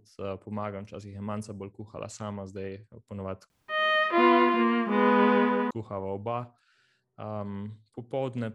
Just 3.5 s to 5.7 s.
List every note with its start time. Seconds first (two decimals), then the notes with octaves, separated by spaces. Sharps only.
3.71 D#5
4.13 B3 F4
4.57 A#3
4.89 G#3 B3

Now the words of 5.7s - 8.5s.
kuhava oba. Um, popovdne